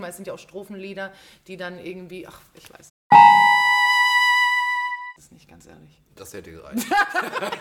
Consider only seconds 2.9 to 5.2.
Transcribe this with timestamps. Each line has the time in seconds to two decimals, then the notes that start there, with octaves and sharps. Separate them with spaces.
3.12 G#5 A#5 B5